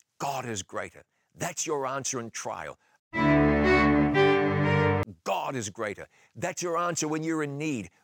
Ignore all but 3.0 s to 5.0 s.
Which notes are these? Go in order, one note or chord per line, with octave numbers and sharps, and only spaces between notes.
D2 D3 E4
F#4
G2 D3 G4
A#4